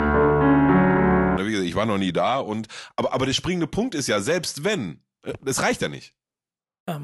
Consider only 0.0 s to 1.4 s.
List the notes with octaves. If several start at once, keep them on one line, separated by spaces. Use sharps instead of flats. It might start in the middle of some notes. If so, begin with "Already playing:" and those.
Already playing: D2
D3
C#4
F#3
D2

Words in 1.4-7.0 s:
Ne? Wie gesagt, ich war noch nie da und, aber, aber der springende Punkt ist ja, selbst wenn, äh, das reicht ja nicht. Ähm.